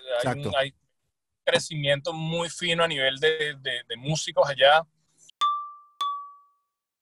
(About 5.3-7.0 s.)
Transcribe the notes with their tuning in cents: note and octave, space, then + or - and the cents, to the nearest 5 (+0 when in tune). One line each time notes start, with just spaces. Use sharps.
D6 -5
D6 -45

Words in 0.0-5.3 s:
hay, hay, crecimiento muy fino a nivel de, de, músicos allá.